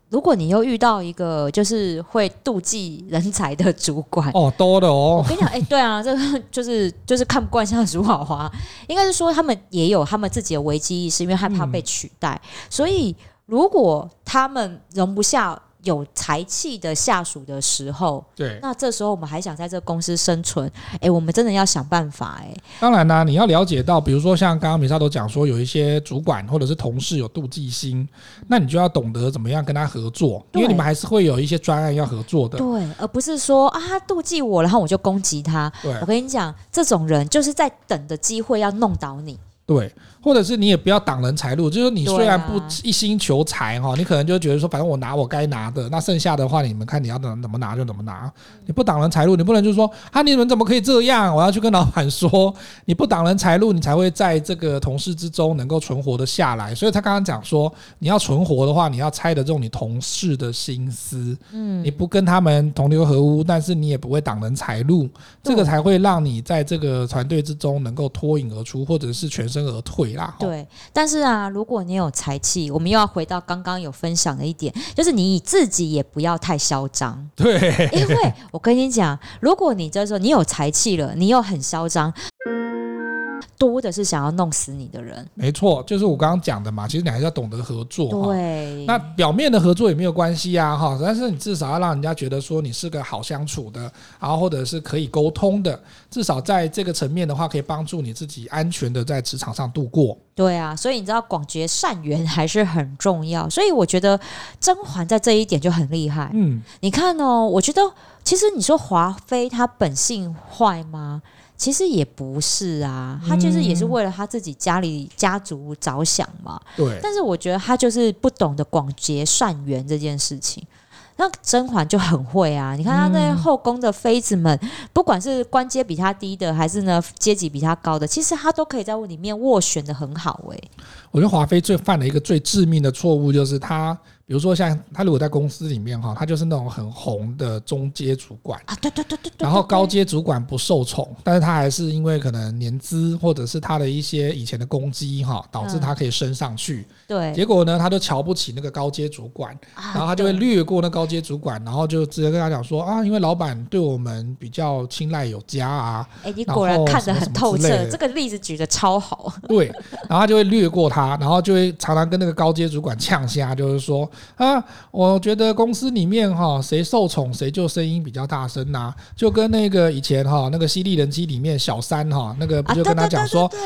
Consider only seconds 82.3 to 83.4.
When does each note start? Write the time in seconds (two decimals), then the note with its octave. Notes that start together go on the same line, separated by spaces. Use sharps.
82.41 C5
82.45 A#3 A#4
82.72 F4
82.98 D#4
83.26 C#4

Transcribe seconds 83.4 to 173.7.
多的是想要弄死你的人。没错，就是我刚刚讲的嘛。其实你还是要懂得合作。对，那表面的合作也没有关系啊，哈，但是你至少要让人家觉得说你是个好相处的，然后或者是可以沟通的，至少在这个层面的话，可以帮助你自己安全的在职场上度过。对啊，所以你知道广结善缘还是很重要，所以我觉得甄嬛在这一点就很厉害。嗯，你看哦，我觉得其实你说华妃她本性坏吗？其实也不是啊，她就是也是为了她自己家里家族着想嘛。对，但是我觉得她就是不懂得广结善缘这件事情。那甄嬛就很会啊！你看她那后宫的妃子们，嗯、不管是官阶比她低的，还是呢阶级比她高的，其实她都可以在里面斡旋的很好诶、欸。我觉得华妃最犯了一个最致命的错误，就是她。比如说，像他如果在公司里面哈，他就是那种很红的中阶主管啊，对对对对，然后高阶主管不受宠，但是他还是因为可能年资或者是他的一些以前的攻击哈，导致他可以升上去。对，结果呢，他就瞧不起那个高阶主管，然后他就会略过那高阶主管，然后就直接跟他讲说啊，因为老板对我们比较青睐有加啊。哎，你果然看得很透彻，这个例子举得超好。对，然后他就会略过他，然后就会常常跟那个高阶主管呛虾，就是说。啊，我觉得公司里面哈，谁受宠谁就声音比较大声呐，就跟那个以前哈那个犀利人妻里面小三哈那个不就跟他讲说，